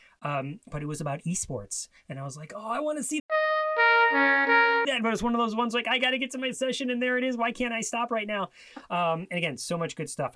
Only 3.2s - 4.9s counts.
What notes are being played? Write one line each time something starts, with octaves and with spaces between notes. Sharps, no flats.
D#5
A#4
C#4
A#4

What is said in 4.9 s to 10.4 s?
that. But it's one of those ones like I got to get to my session, and there it is. Why can't I stop right now? Um, and again, so much good stuff.